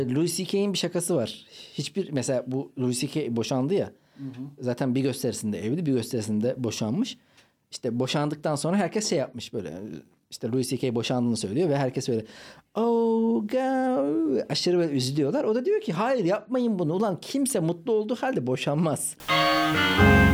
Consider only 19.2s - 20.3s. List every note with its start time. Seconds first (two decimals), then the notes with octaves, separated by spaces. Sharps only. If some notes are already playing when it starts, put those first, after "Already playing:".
19.30 D#3 C#5 F5 D#6
19.74 F#2 D4 A#4
19.98 F#1 C#2 C4 C#4 G#4 C5